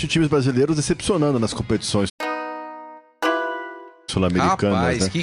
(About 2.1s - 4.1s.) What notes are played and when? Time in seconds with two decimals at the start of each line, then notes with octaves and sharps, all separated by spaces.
2.20 B3 D#4
3.22 E4 F4 G4 B4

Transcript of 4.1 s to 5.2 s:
sul-americanas. Rapaz, né? que